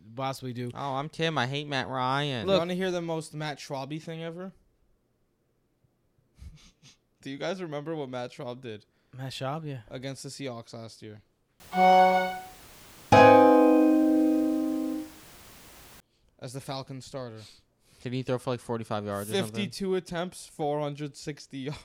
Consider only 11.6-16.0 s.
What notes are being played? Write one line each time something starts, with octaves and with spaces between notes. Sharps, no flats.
F#3 F#5
C4 D#4 B4 E5 F#5 G#5